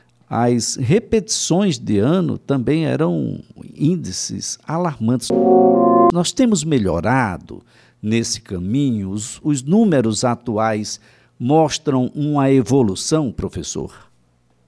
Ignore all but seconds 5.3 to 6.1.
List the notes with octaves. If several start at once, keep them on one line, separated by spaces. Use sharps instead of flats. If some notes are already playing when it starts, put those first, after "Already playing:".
Already playing: C3 F#3 A#3
F#4
F4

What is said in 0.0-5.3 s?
As repetições de ano também eram índices alarmantes.